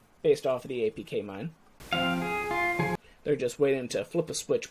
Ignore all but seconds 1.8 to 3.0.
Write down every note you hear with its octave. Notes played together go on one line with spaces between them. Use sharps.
F3 C4 F5
G#4
F4
F3 G#4